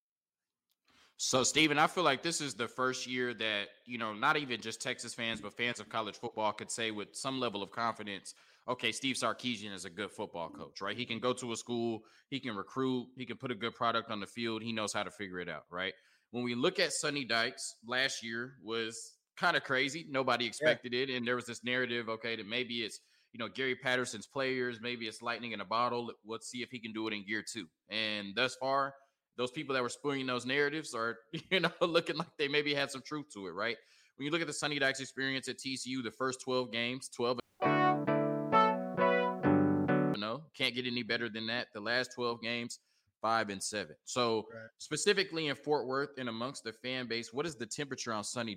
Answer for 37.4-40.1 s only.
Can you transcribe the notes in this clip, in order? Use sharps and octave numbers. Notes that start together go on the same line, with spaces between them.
D3 A3 E4 F#4 B4 D5
D3 A3 E4 B4 D5
F#3 B3 F#4 A4 C#5 E5
F#3 B3 F#4 B4 C#5 E5
G2 D3 F#3 B3
D3 F#3 B3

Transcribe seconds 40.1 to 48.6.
and 0, can't get any better than that. The last 12 games, five and seven. So, right. specifically in Fort Worth and amongst the fan base, what is the temperature on Sonny